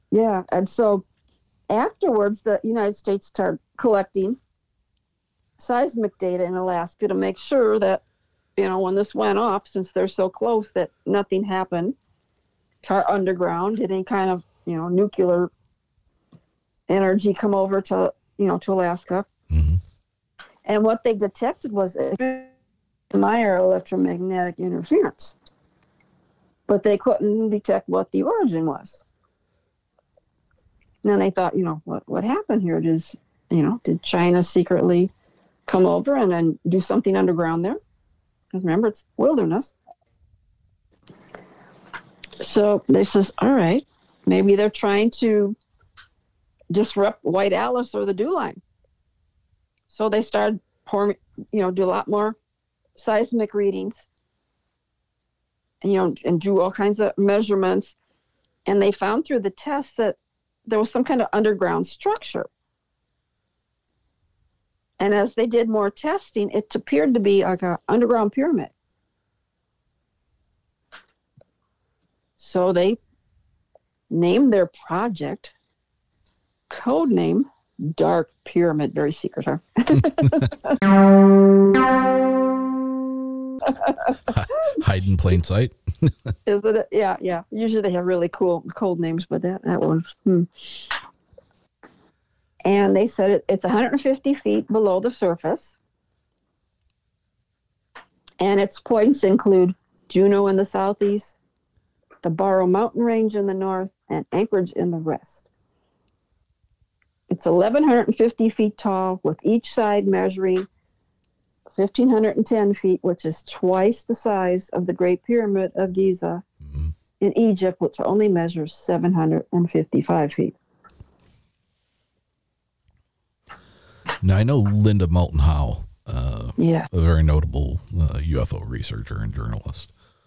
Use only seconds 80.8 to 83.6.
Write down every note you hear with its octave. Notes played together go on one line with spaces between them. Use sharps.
G3
C4